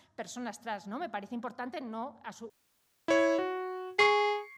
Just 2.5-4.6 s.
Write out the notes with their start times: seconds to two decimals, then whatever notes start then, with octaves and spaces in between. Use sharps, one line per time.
3.08 E4 C#5
3.38 F#4
3.99 G#4 C#6 C7